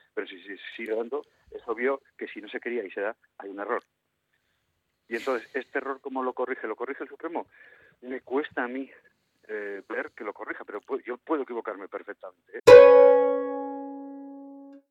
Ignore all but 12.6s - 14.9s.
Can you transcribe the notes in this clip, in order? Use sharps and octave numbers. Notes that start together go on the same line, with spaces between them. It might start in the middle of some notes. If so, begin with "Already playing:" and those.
C#4 B4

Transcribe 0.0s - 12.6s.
Pero si se sigue dando, es obvio que si no se quería y se da, hay un error. Y entonces, ¿este error cómo lo corrige? ¿Lo corrige el Supremo? Me cuesta a mí eh, ver que lo corrija, pero yo puedo equivocarme perfectamente.